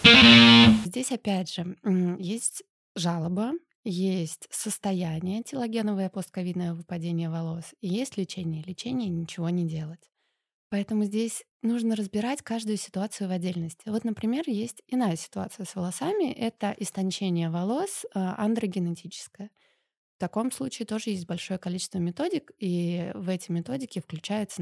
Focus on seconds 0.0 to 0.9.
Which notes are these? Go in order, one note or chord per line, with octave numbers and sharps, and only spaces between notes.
A#3
C3
A#2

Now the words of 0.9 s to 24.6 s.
здесь, опять же, есть жалоба, есть состояние, телогеновое постковидное выпадение волос, и есть лечение. Лечение ничего не делать. Поэтому здесь нужно разбирать каждую ситуацию в отдельности. Вот, например, есть иная ситуация с волосами. Это истончение волос а, андрогенетическое. В таком случае тоже есть большое количество методик, и в эти методики включается,